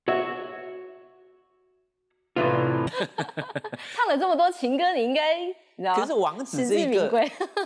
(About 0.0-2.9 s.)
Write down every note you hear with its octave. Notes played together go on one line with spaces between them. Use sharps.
F#4 C#5 E5
C2 A2 E3 F4